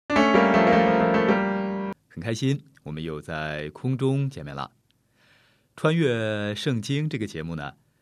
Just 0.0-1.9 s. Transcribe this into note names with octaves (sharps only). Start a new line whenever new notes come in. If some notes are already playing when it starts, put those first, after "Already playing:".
D4
A3 C#4
G3 A#3
F3 A3
A#3
F3 A3
F3
F3 A3
F3 A3
G3 A#3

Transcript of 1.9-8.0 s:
很开心我们又在空中见面了。《穿越圣经》这个节目呢，